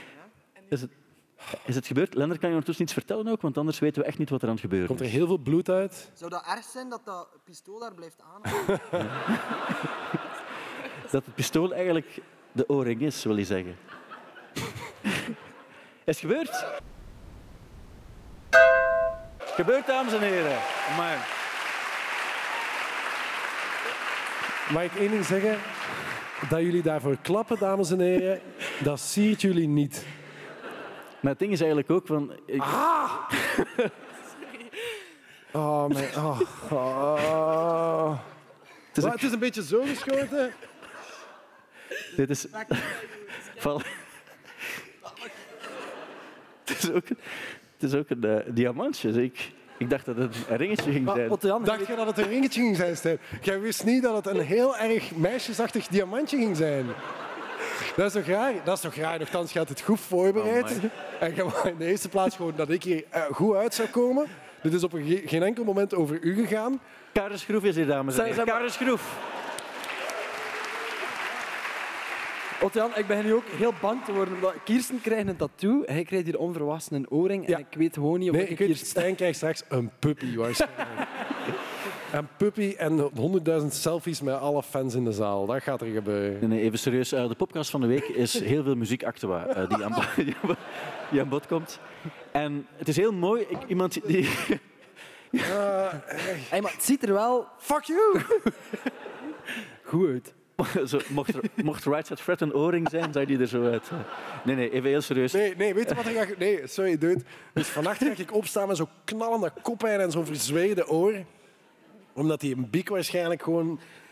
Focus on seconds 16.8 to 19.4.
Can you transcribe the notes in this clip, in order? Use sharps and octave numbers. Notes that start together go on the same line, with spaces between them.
C5 E5 D#6 F#6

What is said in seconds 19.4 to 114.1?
Gebeurd, dames en heren. Maar Mag ik één ding zeggen? Dat jullie daarvoor klappen, dames en heren, dat siert jullie niet. maar het ding is eigenlijk ook van... Ik, Oh, mijn... Oh, oh. is Maar ook- het is een beetje zo geschoten. Dit is... Val... het is ook, het is ook een eh, diamantje. Dus ik, ik dacht dat het een ringetje ging zijn. Otto-Jan, Dacht je dat het een ringetje ging zijn, Stijn? Jij wist niet dat het een heel erg meisjesachtig diamantje ging zijn. Dat is toch raar? Dat is toch raar? Nochtans, je had het goed voorbereid. En je wou in de eerste plaats gewoon dat ik hier eh, goed uit zou komen. Dit is op een ge- geen enkel moment over u gegaan. Karen Schroef is hier, dames en heren. Karen Schroef. Otto-Jan, ik begin nu ook heel bang te worden. Omdat Kirsten krijgt een tattoo, hij krijgt hier onverwassen een oorring. Ja. En ik weet gewoon niet of Nee, ik hier Stijn krijgt straks een puppy waarschijnlijk. En Puppy en 100.000 selfies met alle fans in de zaal. Dat gaat er gebeuren. Nee, nee, even serieus. Eh, de podcast van de week is heel veel muziek actua eh, die, aan bod, die aan bod- die aan bod komt. En het is heel mooi. Ik, iemand die... Hey, maar het ziet er wel Fuck you! goed uit. Zo, mocht, er, mocht Right Fred een oorring zijn, zou die er zo uit. eh. Nee, nee, even heel serieus. Nee, nee, weet je wat er gaat... Nee, sorry, dude. Dus vannacht ga ik opstaan met zo'n knallende koppijn en zo'n verzweerde oor. Omdat die een biek waarschijnlijk gewoon